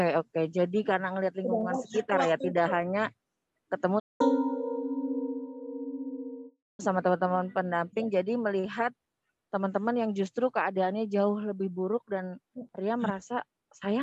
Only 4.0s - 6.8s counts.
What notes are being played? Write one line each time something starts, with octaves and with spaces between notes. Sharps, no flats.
C4 C#4 A#4 B4